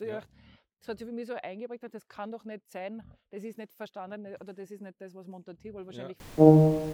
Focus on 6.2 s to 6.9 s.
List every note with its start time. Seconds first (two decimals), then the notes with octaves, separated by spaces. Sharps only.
6.39 D#3